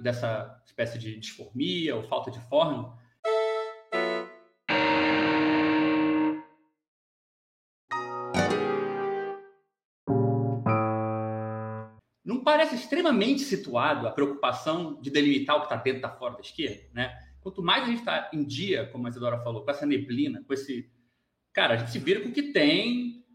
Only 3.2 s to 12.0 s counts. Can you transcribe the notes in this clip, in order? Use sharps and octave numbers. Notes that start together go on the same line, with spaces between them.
A4 E5
F#3 B3 F4 A4 E5
D4 D#4 A#4 C5 C#5
B2 C#4 A#5 D#6 A#6
D#3 G#3 B3 D5 F#5 G5
G4 G#4
A#2 C#3 G3
A2 D#6 E6 D7